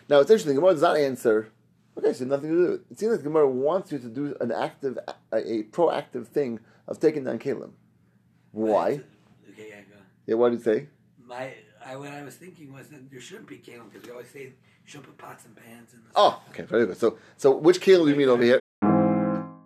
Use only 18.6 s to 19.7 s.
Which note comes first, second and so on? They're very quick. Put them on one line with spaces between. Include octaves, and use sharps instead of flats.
G#2 E3 C4